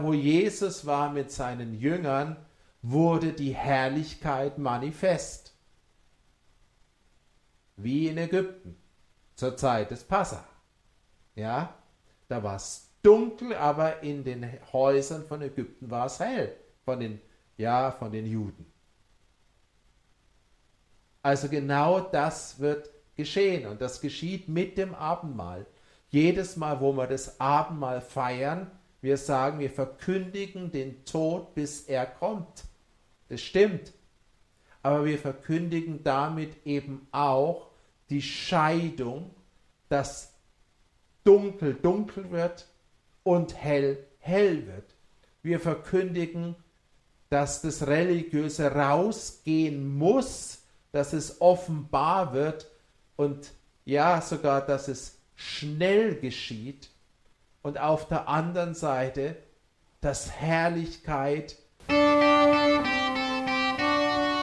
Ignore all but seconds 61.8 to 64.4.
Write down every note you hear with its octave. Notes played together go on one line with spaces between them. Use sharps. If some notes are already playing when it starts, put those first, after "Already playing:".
D4 A4
G4
A4
C4 G4
A4
G4
D4 F#4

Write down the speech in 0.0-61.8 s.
wo Jesus war mit seinen Jüngern, wurde die Herrlichkeit manifest wie in Ägypten zur Zeit des Passa. Ja, da war es dunkel, aber in den Häusern von Ägypten war es hell, von den, ja, von den Juden. Also genau das wird geschehen und das geschieht mit dem Abendmahl. Jedes Mal, wo wir das Abendmahl feiern, wir sagen, wir verkündigen den Tod, bis er kommt. Das stimmt aber wir verkündigen damit eben auch die Scheidung, dass dunkel dunkel wird und hell hell wird. Wir verkündigen, dass das Religiöse rausgehen muss, dass es offenbar wird und ja sogar, dass es schnell geschieht und auf der anderen Seite, dass Herrlichkeit